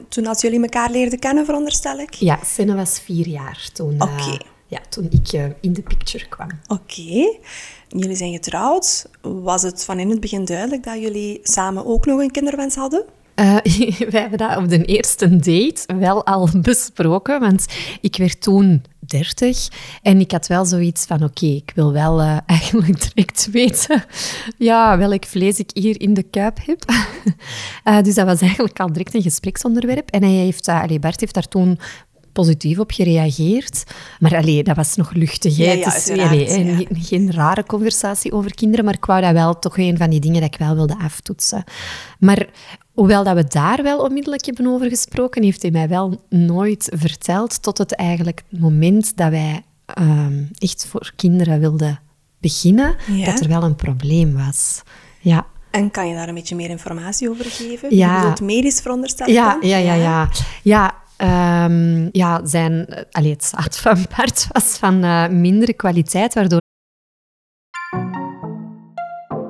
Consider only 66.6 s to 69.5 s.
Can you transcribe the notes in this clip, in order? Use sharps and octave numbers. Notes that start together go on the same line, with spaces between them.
C6 F6 A6 D7
B2 D#3 F#3 F#4
C#4 A#5
E3 A3
F5
B2 D#3 A3 C4 F4 G4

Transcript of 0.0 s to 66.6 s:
Toen als jullie elkaar leerden kennen, veronderstel ik? Ja, Senne was vier jaar toen, Oké. ja, toen ik in de picture kwam. Oké. Jullie zijn getrouwd. Was het van in het begin duidelijk dat jullie samen ook nog een kinderwens hadden? Uh, wij hebben dat op de eerste date wel al besproken, want ik werd toen 30 en ik had wel zoiets van, oké, ik wil wel uh, eigenlijk direct weten ja, welk vlees ik hier in de kuip heb. uh, dus dat was eigenlijk al direct een gespreksonderwerp. En hij heeft, allee, Bert heeft daar toen positief op gereageerd. Maar allee, dat was nog luchtig. Ja, ja, Het is, allee, ja. geen, geen rare conversatie over kinderen, maar ik wou dat wel toch een van die dingen dat ik wel wilde aftoetsen. Maar hoewel dat we daar wel onmiddellijk hebben over gesproken, heeft hij mij wel nooit verteld tot het eigenlijk moment dat wij um, echt voor kinderen wilden beginnen, Ja. dat er wel een probleem was. Ja. En kan je daar een beetje meer informatie over geven? Ja. Je medisch veronderstel ik Ja, ja, ja, ja. Ja, um, ja zijn, allee, het zaad van Bart was van uh, mindere kwaliteit, waardoor